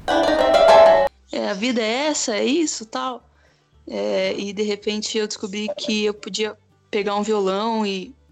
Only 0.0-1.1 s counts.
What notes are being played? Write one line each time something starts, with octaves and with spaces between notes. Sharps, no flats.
D4 E4 F#5 G5
D#4 D5
C4 E5
D5 E5 F5
A4 C5 D5 E5 G#5
F#3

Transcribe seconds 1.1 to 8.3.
É, a vida é essa, é isso, tal? É, e de repente eu descobri que eu podia pegar um violão e,